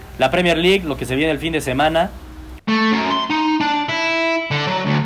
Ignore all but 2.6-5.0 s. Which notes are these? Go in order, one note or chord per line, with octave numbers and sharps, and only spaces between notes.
A3
F#2
C6
D#4
D4
E4
D3
F#3
D2